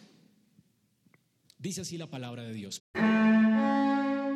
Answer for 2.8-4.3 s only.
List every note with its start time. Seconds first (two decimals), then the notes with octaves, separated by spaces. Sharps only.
2.95 A3
3.56 C#4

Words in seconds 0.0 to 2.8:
Dice así la palabra de Dios.